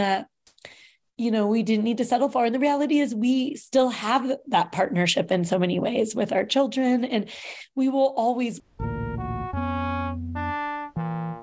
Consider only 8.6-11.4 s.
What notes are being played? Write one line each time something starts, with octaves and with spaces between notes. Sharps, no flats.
A1 D2 A#2 A#4
F#4
F2 B3 C#4
D4
A#2 E3